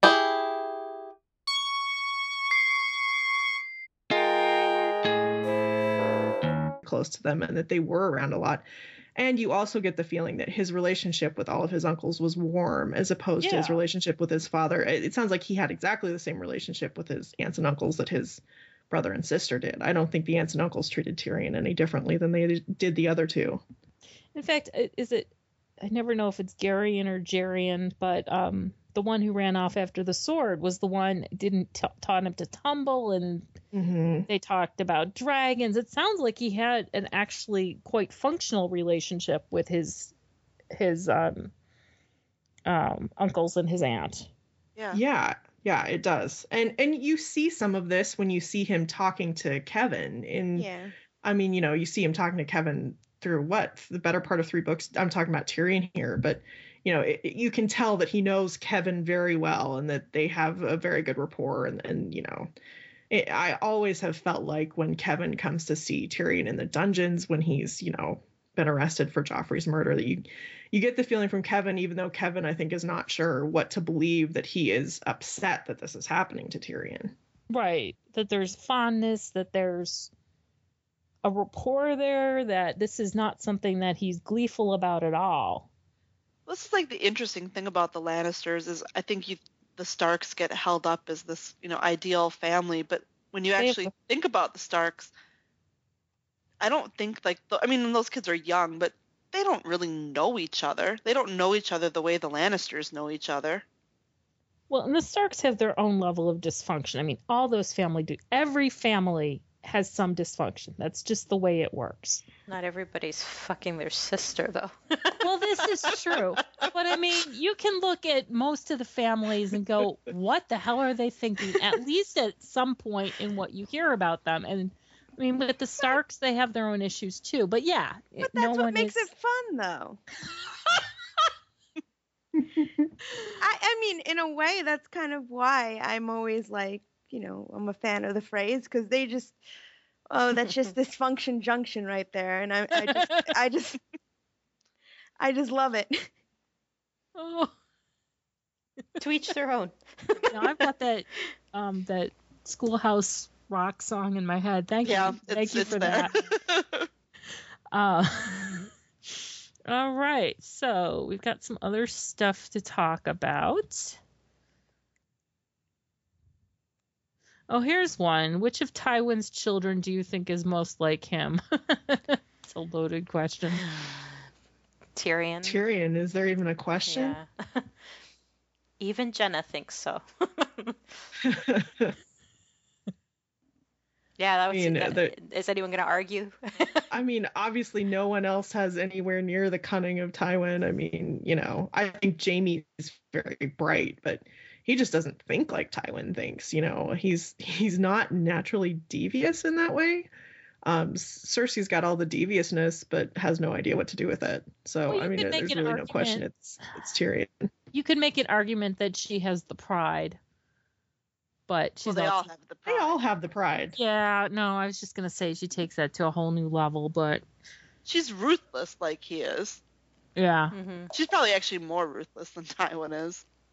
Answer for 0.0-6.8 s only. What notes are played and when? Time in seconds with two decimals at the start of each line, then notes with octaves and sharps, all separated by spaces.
0.03 E4 G4 G#4
1.47 C#6
2.51 C7
4.11 G#3 F4 A#4 G5
5.05 A2 G#4
5.45 E4 C5
5.98 G2
6.43 D#2 C#4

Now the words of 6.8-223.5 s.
close to them and that they were around a lot. And you also get the feeling that his relationship with all of his uncles was warm as opposed to his relationship with his father. It, it sounds like he had exactly the same relationship with his aunts and uncles that his brother and sister did. I don't think the aunts and uncles treated Tyrion any differently than they did the other two. In fact, is it? I never know if it's Garion or Jarian, but um, the one who ran off after the sword was the one didn't t- taught him to tumble, and hmm they talked about dragons. It sounds like he had an actually quite functional relationship with his his um, um, uncles and his aunt. Yeah. Yeah, yeah, it does. And and you see some of this when you see him talking to Kevan in Yeah. I mean, you know, you see him talking to Kevan through what? The better part of three books. I'm talking about Tyrion here, but you know, it, you can tell that he knows Kevan very well and that they have a very good rapport and and you know, it, I always have felt like when Kevan comes to see Tyrion in the dungeons when he's, you know, been arrested for Joffrey's murder that you you get the feeling from Kevan even though Kevan I think is not sure what to believe that he is upset that this is happening to Tyrion. Right. That there's fondness, that there's a rapport there, that this is not something that he's gleeful about at all. This is like the interesting thing about the Lannisters is I think you the Starks get held up as this, you know, ideal family, but when you have actually think about the Starks, I don't think like th- I mean those kids are young, but they don't really know each other. They don't know each other the way the Lannisters know each other. Well, and the Starks have their own level of dysfunction. I mean, all those family do. Every family has some dysfunction. That's just the way it works. Not everybody's fucking their sister, though. Well, this is true. But I mean, you can look at most of the families and go, what the hell are they thinking? At least at some point in what you hear about them. And I mean, with the Starks, they have their own issues too. But yeah, But no that's what one makes is- it fun, though. I, I mean, in a way, that's kind of why I'm always like, you know, I'm a fan of the phrase because they just, oh, that's just dysfunction junction right there, and I, I just, I just, I just love it. Oh, to each their own. now I've got that um that schoolhouse rock song in my head. Thank Yeah, you. Thank it's, you for there. that. Uh, all right. So we've got some other stuff to talk about. Oh, here's one. Which of Tywin's children do you think is most like him? it's a loaded question. Tyrion. Tyrion, is there even a question? Yeah. Even Genna thinks so. yeah, that was. I mean, that- the- is anyone going to argue? I mean, obviously, no one else has anywhere near the cunning of Tywin. I mean, you know, I think Jaime is very bright, but he just doesn't think like Tywin thinks. You know, he's he's not naturally devious in that way. Um, Cersei's got all the deviousness, but has no idea what to do with it. So, Well, I mean, there's an really no question. It's it's Tyrion. You could make an argument that she has the pride, but she's well, they all also have the They pride. all have the pride. Yeah, no, I was just gonna say she takes that to a whole new level, but She's ruthless like he is. yeah, hmm She's probably actually more ruthless than Tywin is.